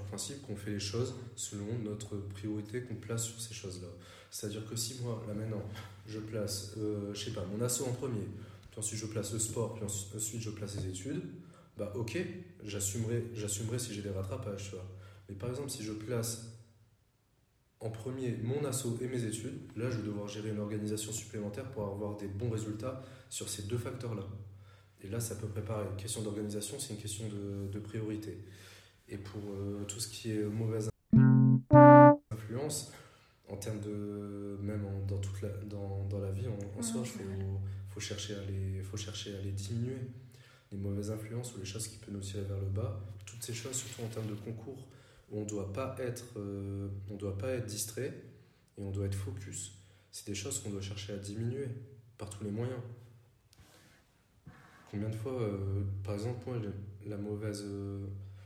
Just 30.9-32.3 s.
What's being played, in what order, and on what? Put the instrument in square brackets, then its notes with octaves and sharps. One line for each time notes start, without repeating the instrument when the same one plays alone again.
[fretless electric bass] C3 A3
[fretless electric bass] C3 [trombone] D4